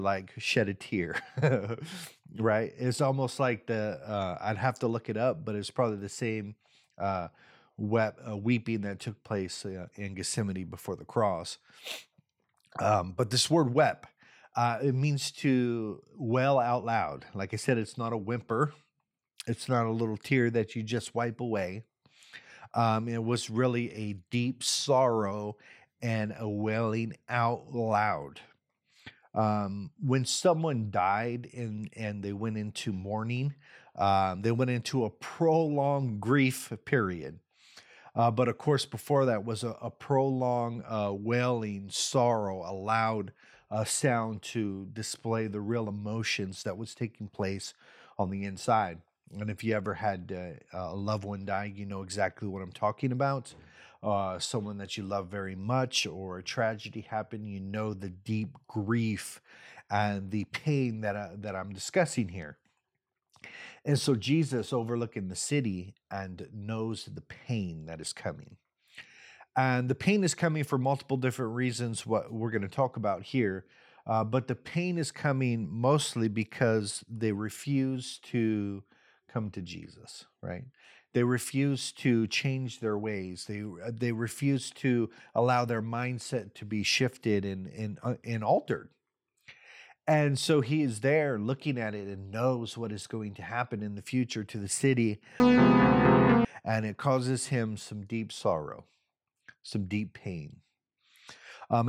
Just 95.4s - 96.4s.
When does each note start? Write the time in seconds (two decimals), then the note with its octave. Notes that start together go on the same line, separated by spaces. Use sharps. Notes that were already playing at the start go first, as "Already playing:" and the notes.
Already playing: D2 B3
95.57 C3 F3 G#3
95.81 D2
96.05 C3 F3 G#3
96.29 A#3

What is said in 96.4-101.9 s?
And it causes him some deep sorrow, some deep pain. Um,